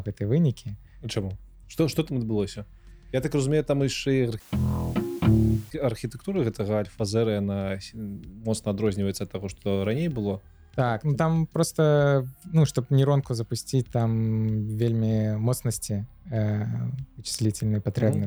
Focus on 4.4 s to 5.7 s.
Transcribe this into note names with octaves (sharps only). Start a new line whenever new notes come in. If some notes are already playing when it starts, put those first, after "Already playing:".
E1
C#4 F4
D2 A2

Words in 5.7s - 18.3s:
архітэктуры гэтага альфазеры на моцна адрозніваецца таго што раней было. Так ну там просто ну чтоб нейронку запусціць там вельмі моцнасці э, вычислительные патрэбны